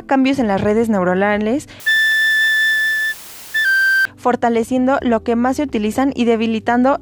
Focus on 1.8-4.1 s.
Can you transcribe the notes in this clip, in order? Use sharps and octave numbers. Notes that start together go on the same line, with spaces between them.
A6
A6
G6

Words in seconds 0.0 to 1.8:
cambios en las redes neuronales,